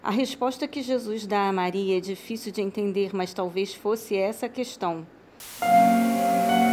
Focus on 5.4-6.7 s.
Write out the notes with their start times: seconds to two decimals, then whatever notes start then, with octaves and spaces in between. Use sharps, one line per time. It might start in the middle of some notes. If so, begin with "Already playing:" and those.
5.62 C3 F#3 A#3 C#4 F5
6.49 F#5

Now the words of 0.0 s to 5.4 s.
A resposta que Jesus dá a Maria é difícil de entender, mas talvez fosse essa a questão.